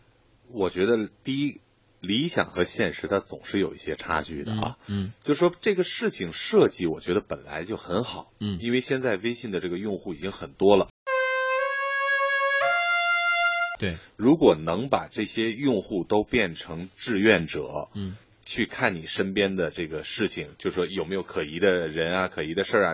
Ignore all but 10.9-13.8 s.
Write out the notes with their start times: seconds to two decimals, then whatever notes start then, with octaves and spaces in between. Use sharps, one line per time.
11.08 C5
11.59 C#5
12.62 F5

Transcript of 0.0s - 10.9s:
我觉得第一，理想和现实它总是有一些差距的啊。嗯就说这个事情设计，我觉得本来就很好。嗯因为现在微信的这个用户已经很多了。